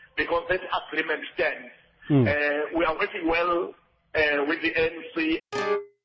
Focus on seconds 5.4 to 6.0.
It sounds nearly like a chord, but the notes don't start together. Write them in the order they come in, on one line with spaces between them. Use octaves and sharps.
G#4 D4 G3 G#3